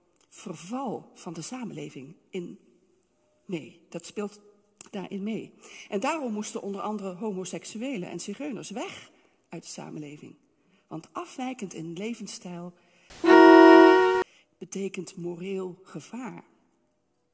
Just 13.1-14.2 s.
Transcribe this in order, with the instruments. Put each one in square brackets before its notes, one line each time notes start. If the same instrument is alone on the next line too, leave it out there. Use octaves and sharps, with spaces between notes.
[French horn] E4 [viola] F#4 A#4